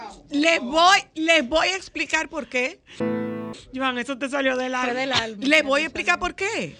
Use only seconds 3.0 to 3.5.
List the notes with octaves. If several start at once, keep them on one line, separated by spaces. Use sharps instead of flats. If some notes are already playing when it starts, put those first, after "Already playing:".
Already playing: A2 A3 B3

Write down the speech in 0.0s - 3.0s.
Les voy, les voy a explicar por qué.